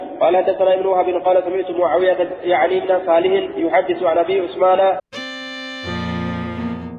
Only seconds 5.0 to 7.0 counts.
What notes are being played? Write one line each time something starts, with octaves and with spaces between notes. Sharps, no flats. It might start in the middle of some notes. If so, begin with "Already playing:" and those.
C4 D5
F2 A#2 F3
E2 A#3